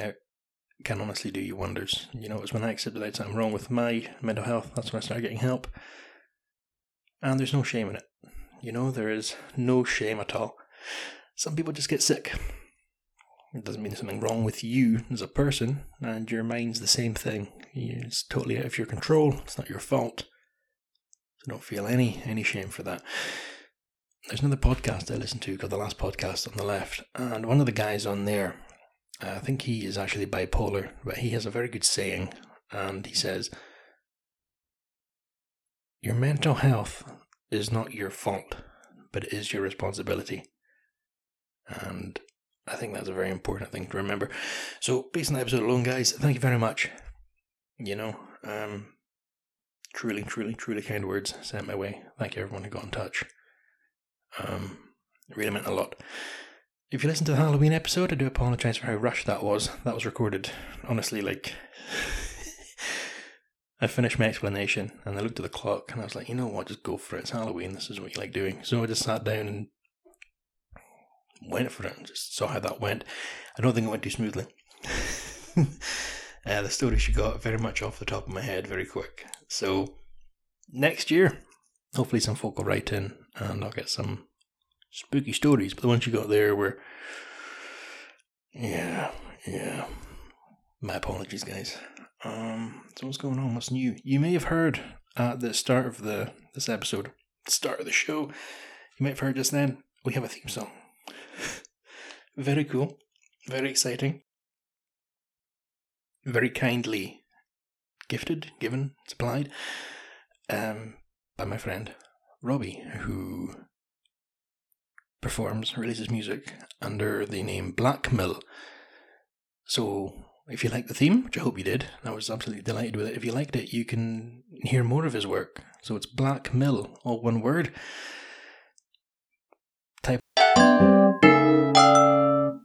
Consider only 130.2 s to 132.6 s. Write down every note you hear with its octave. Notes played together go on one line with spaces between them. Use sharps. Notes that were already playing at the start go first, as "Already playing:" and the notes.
G4 A4 E5 F#5
B3 D4 D5 G5 C6 G#6
G3 C4
C#3 A3 C#4 D#4 A#4 E5
D5 F5 G5 D#6 E6
E6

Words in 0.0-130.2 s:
out can honestly do you wonders. You know, it was when I accepted that something wrong with my mental health, that's when I started getting help. And there's no shame in it. You know, there is no shame at all. Some people just get sick. It doesn't mean there's something wrong with you as a person, and your mind's the same thing. It's totally out of your control. It's not your fault. So don't feel any any shame for that. There's another podcast I listen to called The Last Podcast on the Left, and one of the guys on there, uh, I think he is actually bipolar, but he has a very good saying, and he says, Your mental health is not your fault, but it is your responsibility. And I think that's a very important thing to remember. So, based on the episode alone, guys, thank you very much. You know, um, truly, truly, truly kind words sent my way. Thank you, everyone who got in touch. Um, it really meant a lot. If you listen to the Halloween episode, I do apologize for how rushed that was. That was recorded, honestly, like. I finished my explanation and I looked at the clock and I was like, you know what, just go for it. It's Halloween. This is what you like doing. So I just sat down and went for it and just saw how that went. I don't think it went too smoothly. uh, the story she got very much off the top of my head very quick. So next year, hopefully some folk will write in and I'll get some spooky stories. But the ones you got there were, yeah, yeah. My apologies, guys. Um, so what's going on? What's new? You may have heard at the start of the this episode, start of the show, you might have heard just then, we have a theme song. Very cool, very exciting, very kindly gifted, given, supplied um, by my friend Robbie, who performs, releases music under the name Blackmill. So, if you like the theme, which I hope you did, I was absolutely delighted with it. If you liked it, you can hear more of his work. So it's Blackmill, all one word type